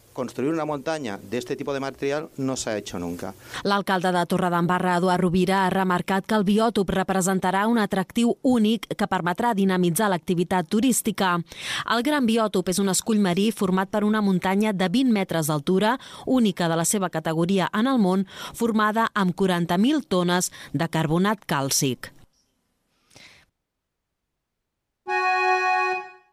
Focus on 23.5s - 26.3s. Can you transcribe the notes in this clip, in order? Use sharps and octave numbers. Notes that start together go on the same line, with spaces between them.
F#4 G#5